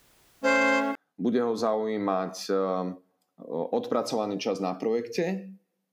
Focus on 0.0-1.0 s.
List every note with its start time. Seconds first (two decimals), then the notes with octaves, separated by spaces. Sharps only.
0.43 A3 C#4 C5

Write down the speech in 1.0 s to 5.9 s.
bude ho zaujímať eh, odpracovaný čas na projekte,